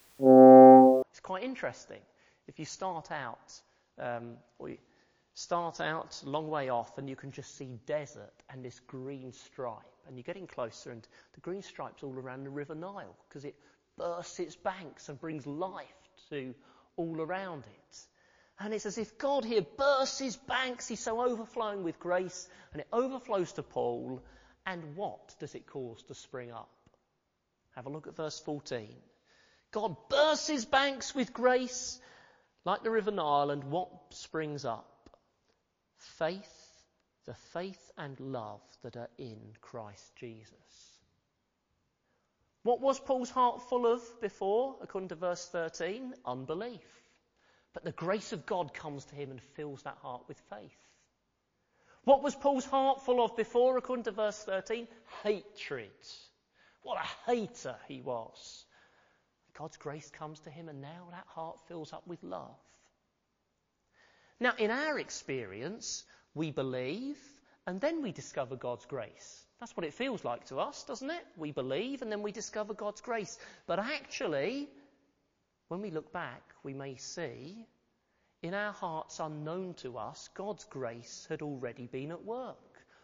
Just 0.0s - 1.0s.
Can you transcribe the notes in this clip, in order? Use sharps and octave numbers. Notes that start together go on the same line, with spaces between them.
C3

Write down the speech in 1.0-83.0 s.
It's quite interesting. If you start out, um, or you, start out a long way off and you can just see desert and this green stripe. And you're getting closer and the green stripe's all around the River Nile because it bursts its banks and brings life to all around it. And it's as if God here bursts his banks. He's so overflowing with grace and it overflows to Paul. And what does it cause to spring up? Have a look at verse 14. God bursts his banks with grace like the River Nile and what springs up? Faith, the faith and love that are in Christ Jesus. What was Paul's heart full of before, according to verse 13? Unbelief. But the grace of God comes to him and fills that heart with faith. What was Paul's heart full of before, according to verse 13? Hatred. What a hater he was. God's grace comes to him and now that heart fills up with love. Now, in our experience, we believe and then we discover God's grace. That's what it feels like to us, doesn't it? We believe and then we discover God's grace. But actually, when we look back, we may see in our hearts unknown to us, God's grace had already been at work.